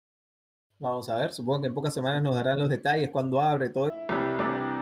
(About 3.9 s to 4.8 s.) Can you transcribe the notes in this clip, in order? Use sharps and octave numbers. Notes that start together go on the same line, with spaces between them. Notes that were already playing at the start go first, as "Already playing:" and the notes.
Already playing: E4 E5
C2 C3 E3 G3
C2 C3 E3 G3 D4 D5